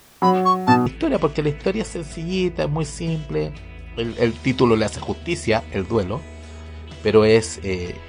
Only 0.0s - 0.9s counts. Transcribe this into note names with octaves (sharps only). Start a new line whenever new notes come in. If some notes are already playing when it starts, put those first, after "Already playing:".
F#3 B5
C#6
B2 A5